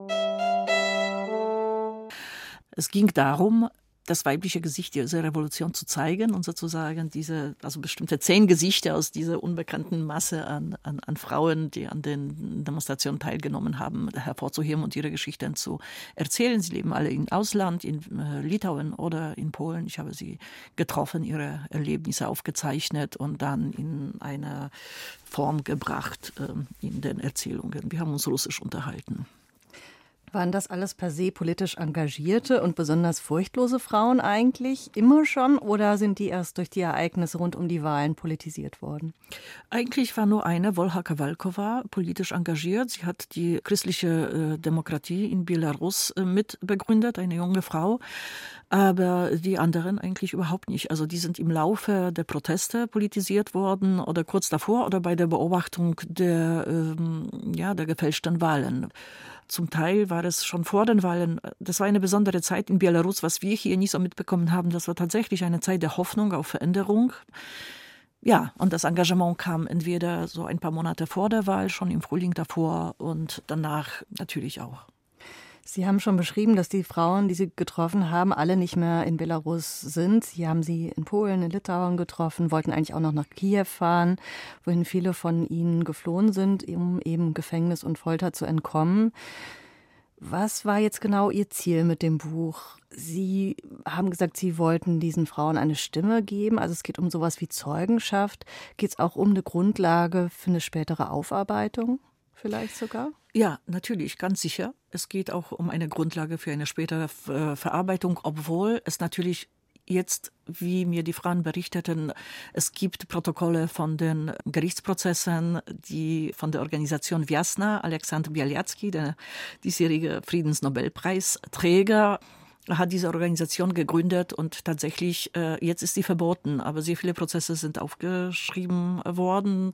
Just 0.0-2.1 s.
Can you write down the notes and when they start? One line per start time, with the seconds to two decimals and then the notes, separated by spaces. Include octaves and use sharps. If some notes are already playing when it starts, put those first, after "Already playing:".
Already playing: G3
0.09 E5
0.39 F5
0.68 G3 E5
1.27 A3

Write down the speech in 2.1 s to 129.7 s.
Es ging darum, das weibliche Gesicht dieser Revolution zu zeigen und sozusagen diese, also bestimmte zehn Gesichter aus dieser unbekannten Masse an, an, an Frauen, die an den Demonstrationen teilgenommen haben, hervorzuheben und ihre Geschichten zu erzählen. Sie leben alle im Ausland, in äh, Litauen oder in Polen. Ich habe sie getroffen, ihre Erlebnisse aufgezeichnet und dann in eine Form gebracht äh, in den Erzählungen. Wir haben uns russisch unterhalten. Waren das alles per se politisch engagierte und besonders furchtlose Frauen eigentlich immer schon oder sind die erst durch die Ereignisse rund um die Wahlen politisiert worden? Eigentlich war nur eine, Wolha Kowalkowa, politisch engagiert. Sie hat die christliche äh, Demokratie in Belarus äh, mitbegründet, eine junge Frau. Aber die anderen eigentlich überhaupt nicht. Also die sind im Laufe der Proteste politisiert worden oder kurz davor oder bei der Beobachtung der, ähm, ja, der gefälschten Wahlen. Zum Teil war es schon vor den Wahlen. Das war eine besondere Zeit in Belarus, was wir hier nie so mitbekommen haben. Das war tatsächlich eine Zeit der Hoffnung auf Veränderung. Ja, und das Engagement kam entweder so ein paar Monate vor der Wahl, schon im Frühling davor und danach natürlich auch. Sie haben schon beschrieben, dass die Frauen, die Sie getroffen haben, alle nicht mehr in Belarus sind. Sie haben sie in Polen, in Litauen getroffen, wollten eigentlich auch noch nach Kiew fahren, wohin viele von ihnen geflohen sind, um eben Gefängnis und Folter zu entkommen. Was war jetzt genau Ihr Ziel mit dem Buch? Sie haben gesagt, Sie wollten diesen Frauen eine Stimme geben. Also es geht um sowas wie Zeugenschaft. Geht es auch um eine Grundlage für eine spätere Aufarbeitung? Vielleicht sogar? Ja, natürlich, ganz sicher. Es geht auch um eine Grundlage für eine spätere äh, Verarbeitung, obwohl es natürlich jetzt, wie mir die Frauen berichteten, es gibt Protokolle von den Gerichtsprozessen, die von der Organisation Vjasna, Alexander Bialyatsky, der diesjährige Friedensnobelpreisträger, hat diese Organisation gegründet und tatsächlich, äh, jetzt ist sie verboten, aber sehr viele Prozesse sind aufgeschrieben worden.